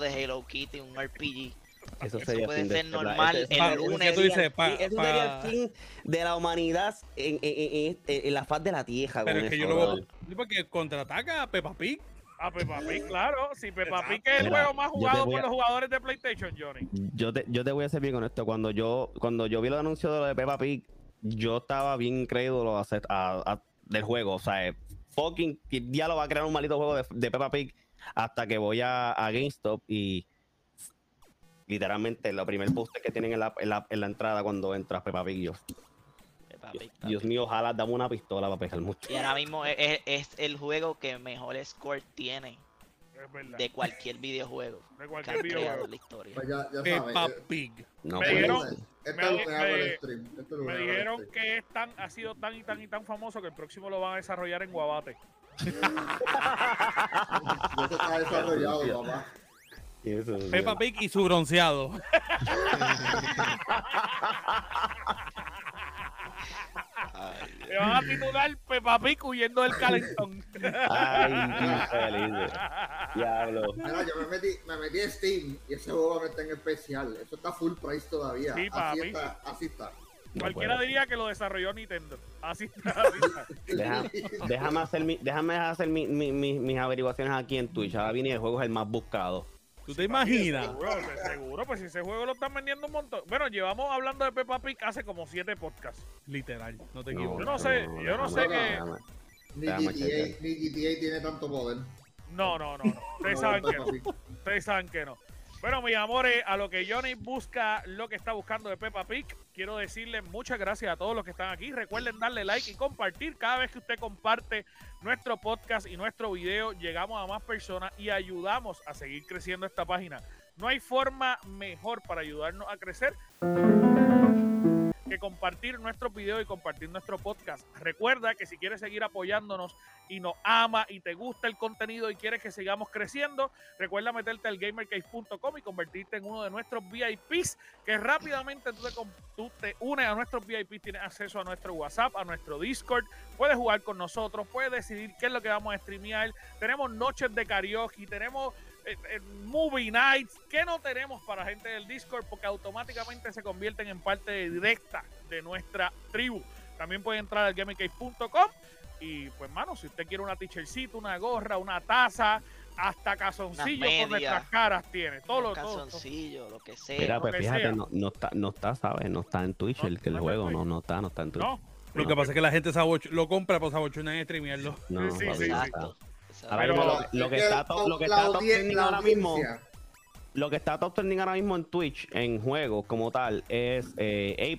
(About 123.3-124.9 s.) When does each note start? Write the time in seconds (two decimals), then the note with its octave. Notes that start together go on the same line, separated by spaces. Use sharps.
123.42 F3
123.56 F3
123.64 A3
123.69 G#3
123.83 B3
123.96 C4
124.10 B3
124.23 A3
124.64 E3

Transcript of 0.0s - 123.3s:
de Hello Kitty, un RPG. Eso, Eso sería puede fin ser normal Ese- el lunes. tú dices, pa- sí, eso pa- sería el fin de la humanidad en, en- en- en- en la faz de la tierra. Pero con es que eso, yo lo veo. Porque contraataca a Peppa Pig. A Peppa Pig, claro. Si Peppa. Pig es el Mira, juego más jugado por a- los jugadores de PlayStation, Johnny. Yo te, yo te voy a ser bien honesto. Cuando yo, cuando yo vi el anuncio de lo de Peppa Pig, yo estaba bien incrédulo a hacer- a- a- del juego. O sea, fucking que ya lo va a crear un maldito juego de, de Peppa Pig hasta que voy a, a GameStop y literalmente lo primer poster que tienen en la, en la, en la entrada cuando entras Peppa Pig. Yo, Peppa Dios, Pig. Dios mío, ojalá dame una pistola para pegar mucho. Y ahora mismo es, es- el juego que mejor score tiene Es verdad. de cualquier videojuego De que cualquier han creado videojuego. en la historia. Pues ya, ya Peppa sabes. eh, Pig. No Me dijeron-. Este me- es lo que hago me- el stream. Este que Me el dijeron es tan, ha sido tan y tan y tan famoso que el próximo lo van a desarrollar en Guabate. Ya se está desarrollado, papá. Eso, Peppa Pig y su bronceado. Ay, Le van a titular Peppa Pig huyendo del calentón. Ay, qué infeliz. Diablo. Mira, yo me metí, me metí en Steam y ese juego no está en especial. Eso está full price todavía. Sí, así está, así está. Cualquiera diría que lo desarrolló Nintendo. Así está. así está. Deja- déjame hacer, mi, déjame hacer mi- mi- mi- mis averiguaciones aquí en Twitch. Ahora viene el juego es el más buscado. ¿Tú te imaginas? Seguro, pues, seguro, pues si ese juego lo están vendiendo un montón. Bueno, llevamos hablando de Peppa Pig hace como siete podcasts. Literal, no te No, equivoques. Yo no sé, yo no sé que- Ni GTA, chequear. ni GTA tiene tanto poder. No, no, no, no. Ustedes No, saben que no. Ustedes saben que no. Bueno, mis amores, a lo que Johnny busca lo que está buscando de Peppa Pig, quiero decirles muchas gracias a todos los que están aquí. Recuerden darle like y compartir. Cada vez que usted comparte nuestro podcast y nuestro video, llegamos a más personas y ayudamos a seguir creciendo esta página. No hay forma mejor para ayudarnos a crecer